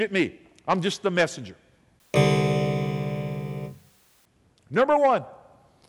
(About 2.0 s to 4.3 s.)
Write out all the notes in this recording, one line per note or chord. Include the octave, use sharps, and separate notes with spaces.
C2 D3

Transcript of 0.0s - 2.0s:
at me. I'm just the messenger.